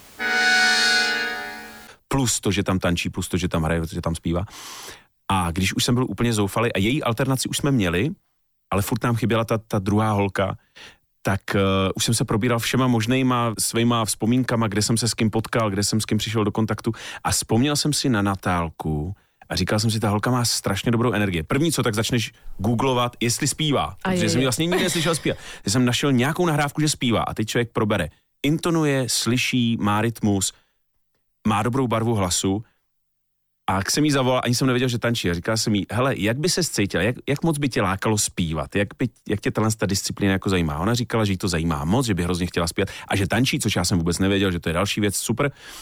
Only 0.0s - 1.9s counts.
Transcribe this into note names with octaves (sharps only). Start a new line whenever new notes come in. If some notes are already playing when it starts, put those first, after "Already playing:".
A3 A#3 D4 G#4 A#4 F#5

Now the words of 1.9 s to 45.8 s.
plus to, že tam tančí, plus to, že tam hraje, že tam zpívá. A když už jsem byl úplně zoufalý a její alternaci už jsme měli, ale furt nám chyběla ta, ta druhá holka, tak uh, už jsem se probíral všema možnýma svýma vzpomínkama, kde jsem se s kým potkal, kde jsem s kým přišel do kontaktu a vzpomněl jsem si na Natálku a říkal jsem si, ta holka má strašně dobrou energii. První, co tak začneš googlovat, jestli zpívá, A protože je, jsem ji vlastně nikdy neslyšel zpívat. Já jsem našel nějakou nahrávku, že zpívá a teď člověk probere. Intonuje, slyší, má rytmus, má dobrou barvu hlasu a jak jsem jí zavolal, ani jsem nevěděl, že tančí. A říkal jsem jí, hele, jak by se cítila, jak, jak moc by tě lákalo zpívat, jak, by, jak tě ta disciplína jako zajímá. Ona říkala, že jí to zajímá moc, že by hrozně chtěla zpívat a že tančí, což já jsem vůbec nevěděl, že to je další věc, super.